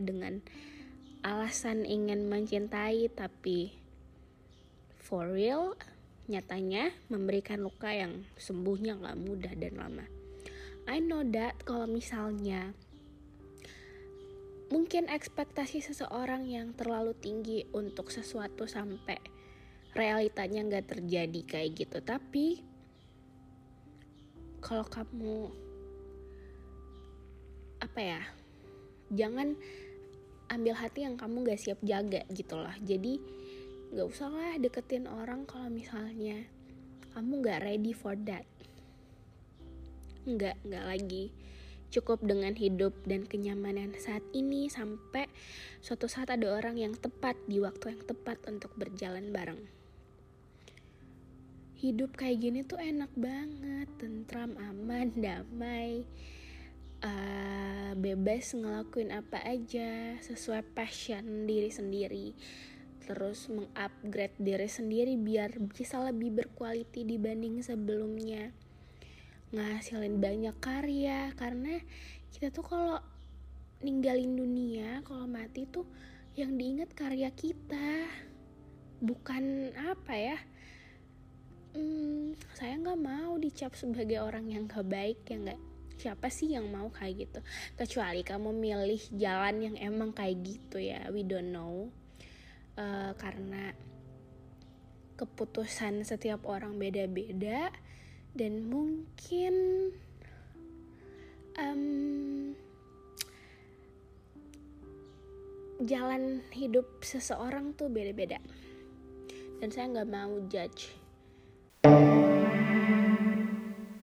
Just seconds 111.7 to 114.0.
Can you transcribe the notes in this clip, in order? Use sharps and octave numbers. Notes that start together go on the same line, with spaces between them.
D3 G3 A3